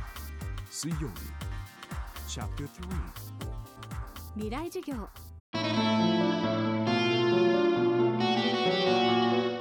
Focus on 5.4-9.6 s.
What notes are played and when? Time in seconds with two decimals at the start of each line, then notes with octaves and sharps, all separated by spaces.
5.54 A2 E4
5.64 D#4
5.74 A3 E4
5.99 F3
6.21 D4
6.43 A2
6.65 A3
6.87 B2 F4
7.10 A3
7.32 F#3
7.54 D4
7.76 B2
7.99 A3
8.20 A#2 F#4
8.37 G4
8.43 B3
8.54 F#4
8.65 F#3
8.71 G4
8.86 A#2 F#4
9.08 A#2
9.32 B3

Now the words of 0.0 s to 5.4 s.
水曜日。未来事業。